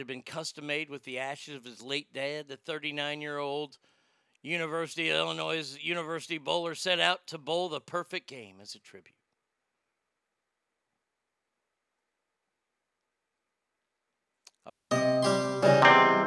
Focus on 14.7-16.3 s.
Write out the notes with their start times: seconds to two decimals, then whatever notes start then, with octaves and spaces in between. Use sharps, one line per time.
14.91 C3 D#5
15.23 G3 G4 C6
15.63 C#3 E3 G3 D#5
15.82 E2 C3 C4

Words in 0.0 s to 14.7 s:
had been custom made with the ashes of his late dad, the 39 year old University of Illinois University bowler set out to bowl the perfect game as a tribute. I